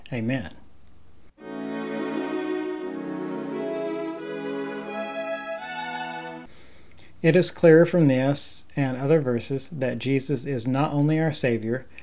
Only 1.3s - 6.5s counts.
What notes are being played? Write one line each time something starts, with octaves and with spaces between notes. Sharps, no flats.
E3 A3 C#4 D#4 F#4
D#3 F#3 A3 C#4
E4 G#4
E3 G#3 C#4 G#4 B4
E5 G#5
E3 B3 F#5 A5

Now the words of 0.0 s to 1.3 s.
Amen.